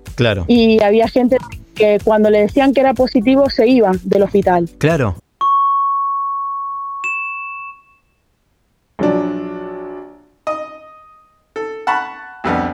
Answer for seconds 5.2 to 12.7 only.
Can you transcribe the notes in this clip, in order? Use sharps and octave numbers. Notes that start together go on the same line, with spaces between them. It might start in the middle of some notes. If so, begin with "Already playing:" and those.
C#6
E7
A#1 F#3 D4
D#5
A4
F#5 A5 B5 C#6
C2 F2 B3 D4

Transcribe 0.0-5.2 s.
Claro. Y había gente que cuando le decían que era positivo se iba del hospital. Claro.